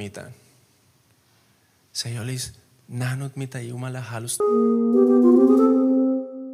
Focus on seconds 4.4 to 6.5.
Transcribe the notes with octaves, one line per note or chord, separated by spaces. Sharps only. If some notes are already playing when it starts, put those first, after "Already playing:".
Already playing: G#4
A#3
B3 G4
G4
F4
F#4
C4 G4
G#4
A4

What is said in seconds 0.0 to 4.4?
mitään, se ei olisi nähnyt, mitä Jumala halusi